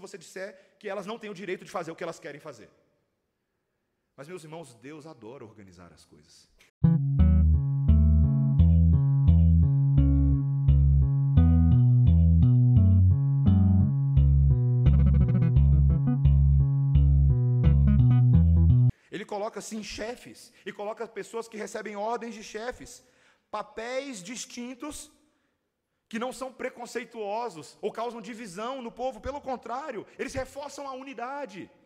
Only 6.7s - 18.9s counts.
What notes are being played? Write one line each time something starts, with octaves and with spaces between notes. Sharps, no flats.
C#3 E3
D#2 F#3
C#3
D#2 A3
C#3
E2
C#3
E2
C#3
C#2 C#4
C#3
C#2
C#3
E2 B3
B2
E2
B2
F#2 A3
C#3
F#2 G#3
C#3
C#2
B2
C#2 E3
F#3
E3
F#3
E3
B2 F#3
E3
F#3
E3
C#2
D#3
C#3 E3
B3
C#2
C#3
C#2
B2
C#2 E3
G#3
B2
B3
E2 E3
E3
B2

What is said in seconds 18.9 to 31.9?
Ele coloca, sim, chefes, e coloca pessoas que recebem ordens de chefes papéis distintos que não são preconceituosos ou causam divisão no povo, pelo contrário, eles reforçam a unidade,